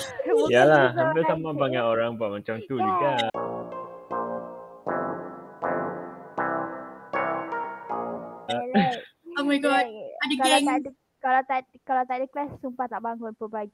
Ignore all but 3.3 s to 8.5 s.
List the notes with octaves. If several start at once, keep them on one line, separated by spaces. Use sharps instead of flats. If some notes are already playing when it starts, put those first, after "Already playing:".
A#1 A#2 C#5
C5
A#1 A#2 C5
G1 F2 E3
G1 F2 E3
C2 C3 E3
C2 C3 E3 C#5
A#4
A#1 A#2 G#4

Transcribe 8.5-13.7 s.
like, Oh my god. like, Ada kalau geng. tak ada kalau tak kalau tak ada kelas sumpah tak bangun pun pagi.